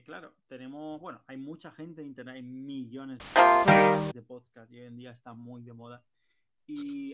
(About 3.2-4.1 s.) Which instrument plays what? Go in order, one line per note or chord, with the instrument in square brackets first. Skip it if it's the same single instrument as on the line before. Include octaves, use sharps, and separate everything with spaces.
[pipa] C3 F3 A#3 F4
[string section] D#3 G3 [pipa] A#3 G4 A#4